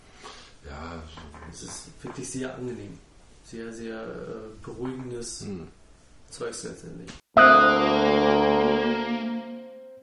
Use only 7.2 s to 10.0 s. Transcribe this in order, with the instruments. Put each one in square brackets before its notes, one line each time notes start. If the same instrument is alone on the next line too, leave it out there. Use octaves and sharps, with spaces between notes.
[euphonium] D2 [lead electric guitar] A#3 [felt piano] C4 C5 [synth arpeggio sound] E5 D#6 F#6